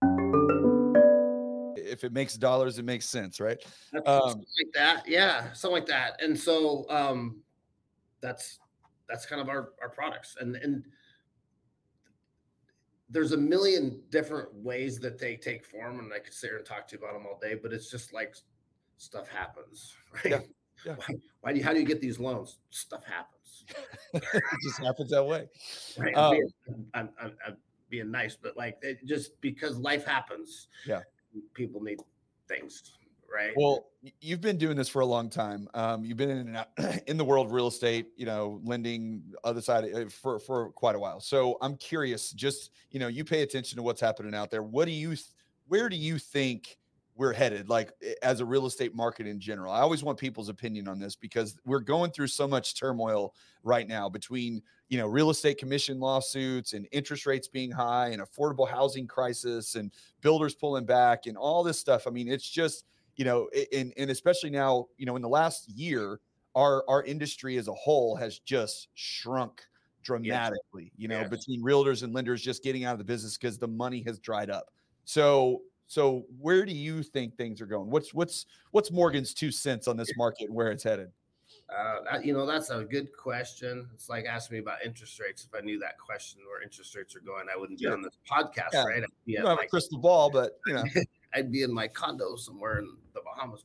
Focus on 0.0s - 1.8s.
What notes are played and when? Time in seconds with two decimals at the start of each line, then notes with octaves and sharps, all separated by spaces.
0.02 F#2 C#4
0.18 G4
0.33 D3 A4
0.49 B4
0.64 B3
0.95 B3 D5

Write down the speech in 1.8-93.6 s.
If it makes dollars, it makes sense, right? Um, like that. Yeah, something like that. And so um that's that's kind of our our products. And and there's a million different ways that they take form, and I could sit here and talk to you about them all day, but it's just like stuff happens, right? Yeah, yeah. Why, why do you how do you get these loans? Stuff happens. it just happens that way. Right. Um, I'm, being, I'm, I'm, being nice, but like it just because life happens. Yeah. People need things, right? Well, you've been doing this for a long time. Um, you've been in and out in the world real estate, you know, lending other side uh, for for quite a while. So I'm curious. Just you know, you pay attention to what's happening out there. What do you? Where do you think? We're headed like as a real estate market in general. I always want people's opinion on this because we're going through so much turmoil right now between you know real estate commission lawsuits and interest rates being high and affordable housing crisis and builders pulling back and all this stuff. I mean, it's just you know, and and especially now, you know, in the last year, our our industry as a whole has just shrunk dramatically. You know, Yes. between realtors and lenders just getting out of the business because the money has dried up. So so where do you think things are going? What's what's what's Morgan's two cents on this market and where it's headed? Uh, you know, that's a good question. It's like asking me about interest rates. If I knew that question where interest rates are going, I wouldn't be Yeah. on this podcast, Yeah. right? I'd be, You don't have my, a crystal ball, but you know, I'd be in my condo somewhere in the Bahamas.